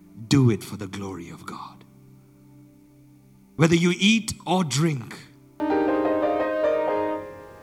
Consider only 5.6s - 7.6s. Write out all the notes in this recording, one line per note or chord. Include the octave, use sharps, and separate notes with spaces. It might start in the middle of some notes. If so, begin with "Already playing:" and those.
Already playing: D4 D#4
G4 A#4
G#4 C5
C5 D#5
D5 F5
C5 D#5
A#4 D5
G#4 C5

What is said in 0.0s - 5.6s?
do it for the glory of God. Whether you eat or drink,